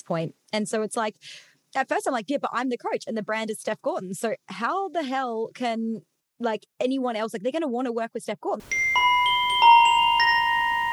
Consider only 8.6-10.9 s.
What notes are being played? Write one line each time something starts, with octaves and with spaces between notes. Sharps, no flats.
C7
B5
G7
G7
A#5
F7
A#6